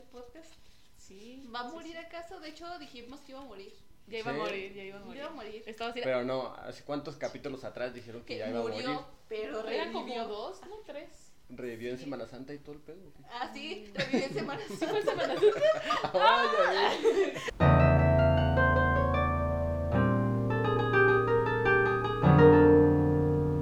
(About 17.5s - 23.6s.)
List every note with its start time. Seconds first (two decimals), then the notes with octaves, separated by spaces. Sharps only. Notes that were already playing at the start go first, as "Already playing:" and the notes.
17.60 E2 C#3 E3 A3 D#5
17.79 E5
17.99 E5
18.19 F5
18.37 F#5
18.57 C5
18.76 C5
18.96 C#5
19.14 D5
19.92 A#2 G3 C4
20.50 A4
20.64 G#4
20.79 G#4
20.93 G4
21.08 G#4
21.27 A#4
21.46 A4
21.65 G4
21.85 G#4
22.04 G#4
22.22 F2 D3 F#3 B3 G#4
22.38 A#4
22.53 A4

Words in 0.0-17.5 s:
podcast? Sí. ¿Va a morir sí. acaso? De hecho, dijimos que iba a morir. Ya iba a morir, ya iba a morir. Iba a morir. Estaba así. Pero no, ¿hace cuántos capítulos atrás dijeron que Que ya iba a morir? pero Eran como revivió. dos, no tres. ¿Revivió en. Semana Santa y todo el pedo? Ah, sí, revivió en Semana ¿Sí Santa. Semana Santa? Ay, ay,